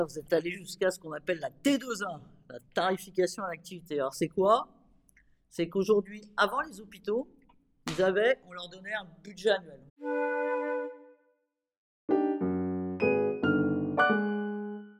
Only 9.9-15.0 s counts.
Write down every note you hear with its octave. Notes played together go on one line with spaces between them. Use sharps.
D4 B4
D4 D#4 G4
F#2
G#1 G#4 B4 D#7
G1 D3 D#3 F6
D5 F#5 D6 F#6
G#3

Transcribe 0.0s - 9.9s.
vous êtes allé jusqu'à ce qu'on appelle la T2A, la tarification à l'activité. Alors, c'est quoi? C'est qu'aujourd'hui, avant les hôpitaux, ils avaient, on leur donnait un budget annuel.